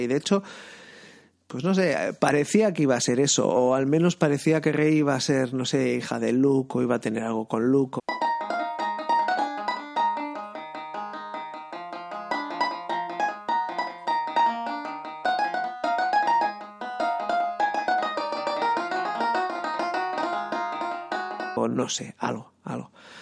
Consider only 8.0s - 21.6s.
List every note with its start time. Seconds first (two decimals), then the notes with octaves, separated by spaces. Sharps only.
8.09 B5
8.21 D#4 A#5
8.41 G#3
8.50 F5
8.59 D#4
8.79 G#3 A#5
8.99 D#4
9.09 A#5
9.19 G#3
9.28 F#5
9.37 D4 G#5
9.57 G#3
9.68 B5
9.77 D4
9.96 G#3 A#5
10.17 D4
10.35 G#3
10.55 D#3
10.75 D#3
10.94 G#3
11.13 D#4
11.34 D#3
11.54 D#3
11.73 F3
11.93 F3
12.11 G#3
12.31 D4 B5
12.50 F3
12.61 B5
12.71 F3
12.89 F3 A#5
13.09 F3
13.20 G#5
13.28 G#3
13.48 B3 A#5
13.69 F3
13.78 B5
13.87 F3
14.07 D#3 A#5
14.27 D#3
14.36 A#5
14.46 A#3
14.66 D4
14.85 D#3
15.05 D#3
15.25 F3 F#5
15.39 G#5
15.44 F3
15.54 F#5
15.64 B3
15.84 D#4 F5
15.98 F3 F#5
16.13 G#5
16.22 F3 A#5
16.41 G#3 G#5
16.61 G#3
16.81 B3
17.00 D#4 F5
17.20 G#3
17.29 F5
17.40 G#3
17.60 D#3 G#5
17.74 D#3 G#5
17.88 F#5
17.98 G#3 D#5
18.17 D#4 D5
18.32 D#3 D5
18.47 D5
18.56 D#3
18.62 A#4
18.77 F3 F4
18.91 F3 F#4
19.05 G#4
19.15 A#3
19.20 A#4
19.34 D#4 F#4
19.50 F4
19.55 F3
19.64 D#4
19.74 F3
19.79 F4
19.94 D#3 F#4
20.13 D#3 D#4
20.23 F4
20.33 G#3
20.52 D#4 F4
20.72 D#3
20.81 F4
20.91 D#3
21.12 G#3 F#4
21.31 G#3
21.40 F#4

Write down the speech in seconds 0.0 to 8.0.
Y de hecho, pues no sé, parecía que iba a ser eso, o al menos parecía que Rey iba a ser, no sé, hija de Luke, o iba a tener algo con Luke,